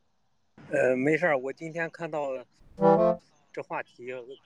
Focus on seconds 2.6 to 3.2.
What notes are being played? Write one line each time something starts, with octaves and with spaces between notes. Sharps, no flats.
E3 G3
F3 A3